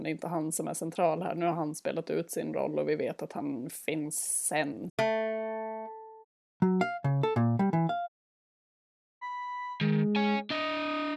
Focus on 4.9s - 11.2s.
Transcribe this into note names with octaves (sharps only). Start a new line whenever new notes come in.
A3
F#3
F5
C#3
A4
A#2
G3
E3
F5
B5
D#3 G#3
C#5 G#5
D4 D#5 D#6